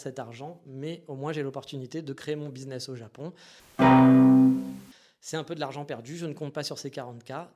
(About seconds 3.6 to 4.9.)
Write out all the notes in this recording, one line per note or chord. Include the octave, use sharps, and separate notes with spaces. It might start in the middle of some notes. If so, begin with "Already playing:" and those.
C3 G3 B4 A#5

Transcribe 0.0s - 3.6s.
cet argent, mais au moins j'ai l'opportunité de créer mon business au Japon.